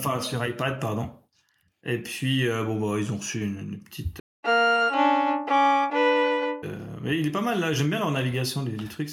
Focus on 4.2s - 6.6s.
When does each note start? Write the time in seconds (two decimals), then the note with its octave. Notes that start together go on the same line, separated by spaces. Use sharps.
4.45 A#3 F6
4.92 C#4 D4
5.47 C#4 D6
5.92 D4 B4